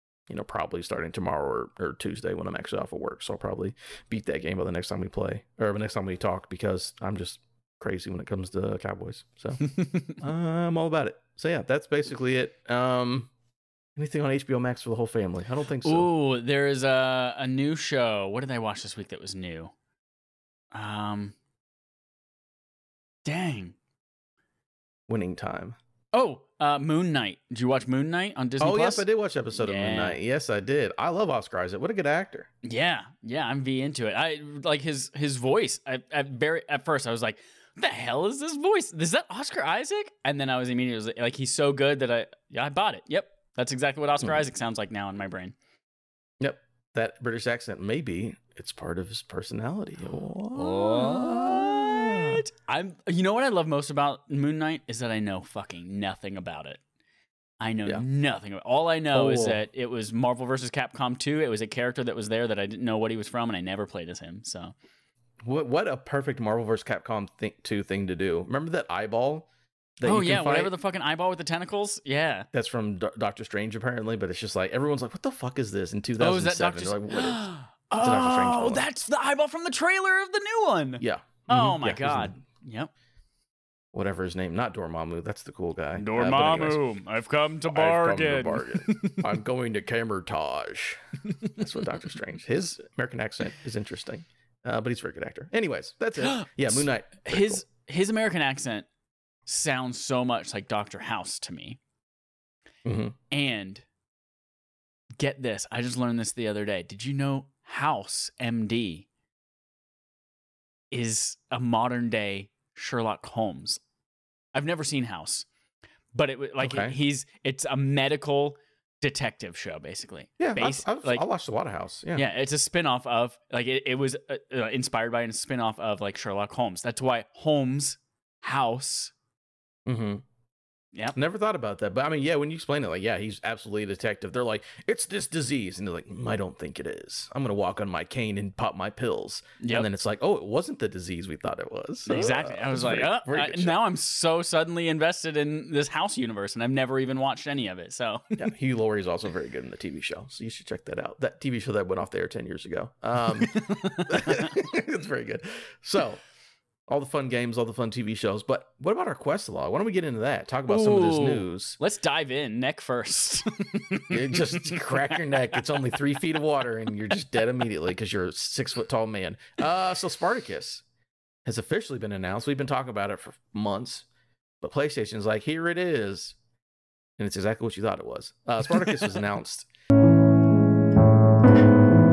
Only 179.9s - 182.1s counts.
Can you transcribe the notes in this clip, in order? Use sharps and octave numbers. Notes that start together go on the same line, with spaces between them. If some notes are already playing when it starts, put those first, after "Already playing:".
Already playing: A2 C#4
E3
G#3
A2
G#2 B3
E3